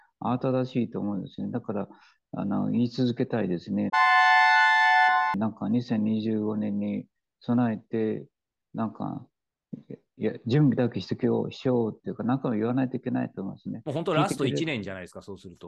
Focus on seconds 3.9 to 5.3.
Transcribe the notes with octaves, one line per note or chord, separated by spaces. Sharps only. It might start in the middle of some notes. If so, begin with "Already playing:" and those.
F#5 A5 C6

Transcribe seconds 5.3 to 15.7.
なんか2025年に 備えて、なんか、いや、準備だけしてけよう、しようっていうか、なんかを言わないといけないと思いますね。もう本当ラスト1聞いてくれ年じゃないですか、そうすると。